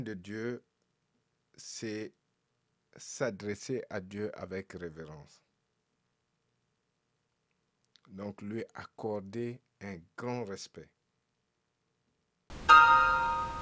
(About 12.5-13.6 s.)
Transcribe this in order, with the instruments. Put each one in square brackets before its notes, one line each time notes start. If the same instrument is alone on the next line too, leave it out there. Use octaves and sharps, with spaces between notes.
[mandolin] C5 A#5 D#6 F6